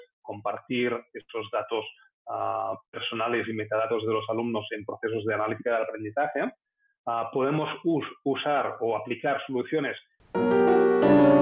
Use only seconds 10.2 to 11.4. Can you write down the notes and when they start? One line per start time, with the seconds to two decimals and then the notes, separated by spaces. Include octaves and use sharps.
10.35 B2 F#3 A#4
10.51 G4
10.68 F#4
11.02 C#3 G3 D4
11.19 C#4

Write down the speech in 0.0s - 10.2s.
compartir estos datos ah, personales y metadatos de los alumnos en procesos de analítica del aprendizaje. Ah, podemos usar o aplicar soluciones